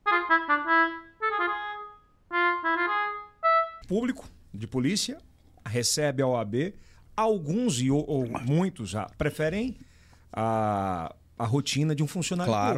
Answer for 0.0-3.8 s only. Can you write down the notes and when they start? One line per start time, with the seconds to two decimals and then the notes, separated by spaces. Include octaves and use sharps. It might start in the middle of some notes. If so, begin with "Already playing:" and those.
0.07 G#4
0.12 F4
0.30 E4
0.49 D4
0.67 E4
1.22 A4
1.31 G#4
1.40 F4
1.48 G#4
2.33 F4
2.64 E4
2.76 F4
2.88 G#4
3.44 E5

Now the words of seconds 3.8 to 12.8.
público de polícia, recebe a OAB, alguns e ou, ou muitos já preferem a, a rotina de um funcionário claro.